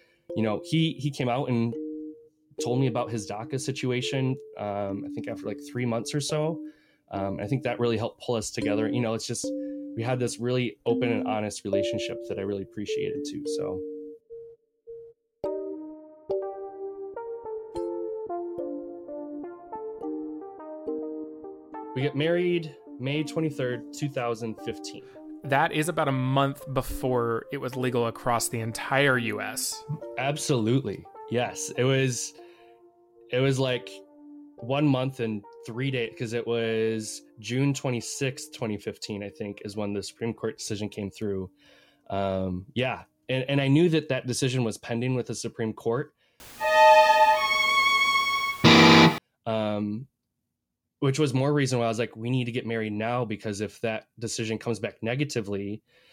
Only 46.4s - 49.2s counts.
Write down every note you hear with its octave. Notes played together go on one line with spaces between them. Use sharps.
D#5 A5
C#6
E3 A#3 D7